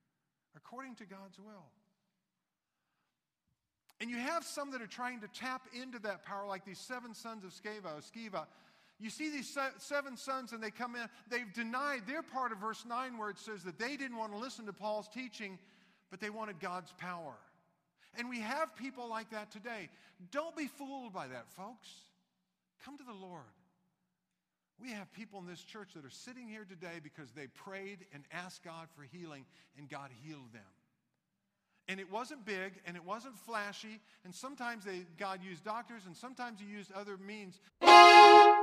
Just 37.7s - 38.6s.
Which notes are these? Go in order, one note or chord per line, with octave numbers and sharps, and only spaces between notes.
F4 G#4